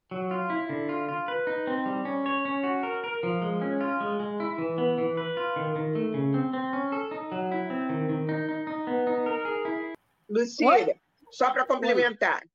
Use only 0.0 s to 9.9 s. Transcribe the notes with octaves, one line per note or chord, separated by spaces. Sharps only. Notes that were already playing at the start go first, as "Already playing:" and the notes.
F#3
F4
E4
D3
F4
F4
B4
D#4
C4
G3
C#4
C#5
C#4
F#4
A#4
A#4
F3
G#3
C#4
F4
G#3
G#3
E4
E3
B3
E3
B4
F4
D#3
D#3
A3
C#3
C4
C4
C#4
A4
D#4
F#3
E4
C4
D#3
D#3
D#4
D#4
D#4
B3
D#4
A#4
G#4
E4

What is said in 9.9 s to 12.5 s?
Lucília, só para complementar: Oi?